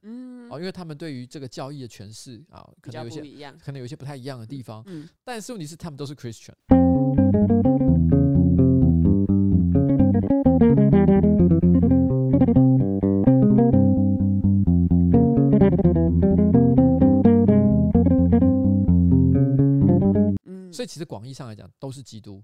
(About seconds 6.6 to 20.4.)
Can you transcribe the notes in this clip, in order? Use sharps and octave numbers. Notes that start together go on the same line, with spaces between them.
F2 C4
C#3
G2 C4
G#3
G2
A#3
C#3 C4
C4
E2
C#3
F2
C3
E2
G2
G2
F2
C#3
C#4
G2 C4
A#3
G2
C#4
E2 C4
A#3
C#3
G#3
E2 G3
G3
E2
G#3
F2 F3
E3
F2 F3
C4
A#3
C3 C4
C3
F2 C#4
C4
A#3
C3 C4
G2
G2
C3 C4
G#3
C3
A#3
G2 C4
G2
G2
G2
F2
F2
C#3 A#3
C#3
G#3
E2 G3
F3
G3
E2 F3
E3
F2
G3
F2
G#3
C3 A#3
E2 C4
G2 C4
G2 A#3
C3 G#3
E2
F2 A#3
C#4
C4
F2
A#3
G2 C4
G2
F2
C3
C#3
C#3
G2
F3
G2 G3
G#3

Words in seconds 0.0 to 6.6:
嗯，哦，因为他们对于这个教义的诠释啊，可能有些可能有一些不太一样的地方。嗯，但是问题是他们都是 Christian。